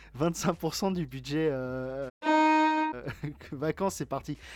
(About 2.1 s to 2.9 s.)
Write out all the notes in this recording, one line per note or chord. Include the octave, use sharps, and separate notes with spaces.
D#4